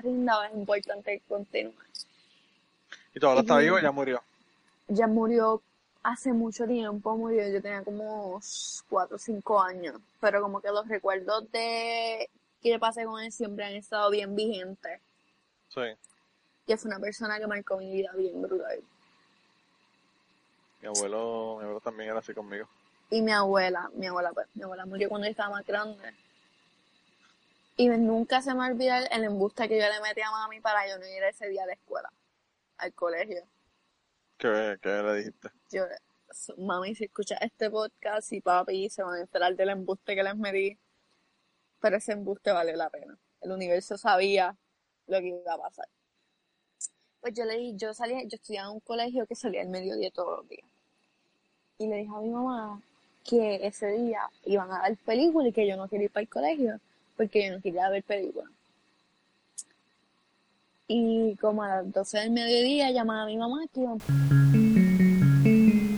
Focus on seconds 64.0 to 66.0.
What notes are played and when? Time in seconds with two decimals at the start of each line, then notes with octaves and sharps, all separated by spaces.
64.09 C#3
64.31 C#3
64.54 A3
64.76 F#3
65.00 F#3
65.22 C#3
65.45 A3
65.68 G#3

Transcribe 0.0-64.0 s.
rinda o es importante continuar. ¿Y abuelo está vivo o ya murió? Ya murió hace mucho tiempo, murió, yo tenía como 4 o 5 años, pero como que los recuerdos de que pasé con él siempre han estado bien vigentes, Sí. que fue una persona que marcó mi vida bien brutal. Mi abuelo, mi abuelo también era así conmigo. Y mi abuela, mi abuela, pues, mi abuela murió cuando yo estaba más grande. Y nunca se me olvida el embuste que yo le metí a mami para yo no ir ese día a la escuela, al colegio. ¿Qué, qué le dijiste? Yo, mami, si escucha este podcast y papi se van a enterar del embuste que les metí, pero ese embuste valió la pena. El universo sabía lo que iba a pasar. Pues yo le di, yo salía, yo estudiaba en un colegio que salía al mediodía todos los días. Y le dije a mi mamá que ese día iban a dar película y que yo no quería ir para el colegio porque yo no quería ver película. Y como a las 12 del mediodía llamaba a mi mamá que iban